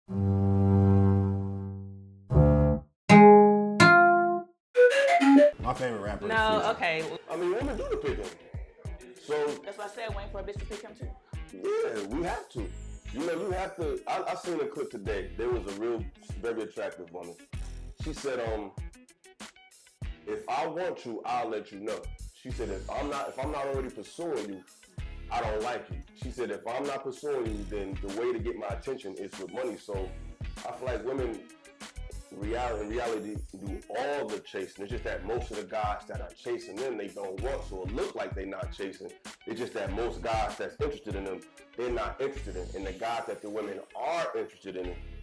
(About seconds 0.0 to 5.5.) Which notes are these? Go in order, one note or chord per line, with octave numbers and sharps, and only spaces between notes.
G2
D2
G#3
F4
B4
C#5
F5
C#4
D5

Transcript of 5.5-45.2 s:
My favorite rapper No, is Future. okay. I mean, women do the picking. So That's why I said waiting for a bitch to pick him too. yeah, we have to. You know, you have to. I, I seen a clip today. There was a real, very attractive woman. She said, um, if I want you, I'll let you know. She said, if I'm not, if I'm not already pursuing you, I don't like you. She said, if I'm not pursuing you, then the way to get my attention is with money. So I feel like women, reality, in reality, do all the chasing. It's just that most of the guys that are chasing them, they don't want. So it looks like they're not chasing. It's just that most guys that's interested in them, they're not interested in. And the guys that the women are interested in,